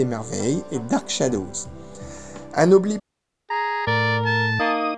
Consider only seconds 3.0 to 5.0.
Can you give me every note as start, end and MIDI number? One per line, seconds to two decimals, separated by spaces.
3.50 3.85 68
3.50 3.82 82
3.87 4.59 45
3.87 4.48 70
3.87 4.17 74
4.26 4.73 81
4.60 4.93 58
4.60 4.94 63
4.60 4.94 87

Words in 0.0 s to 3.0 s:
merveilles et Dark Shadows. Anobli